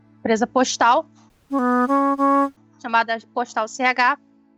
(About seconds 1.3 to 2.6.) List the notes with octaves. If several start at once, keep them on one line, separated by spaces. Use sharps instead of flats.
C#4
B3
C#4
C#4